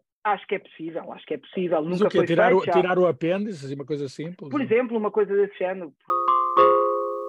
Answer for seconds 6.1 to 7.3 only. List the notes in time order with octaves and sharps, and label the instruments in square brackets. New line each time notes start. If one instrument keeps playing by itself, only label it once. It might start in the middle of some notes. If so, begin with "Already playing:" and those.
Already playing: [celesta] F4 G#4 C5 C#6 D#6
C6 D6
F4 G#4 C5 C#6 D#6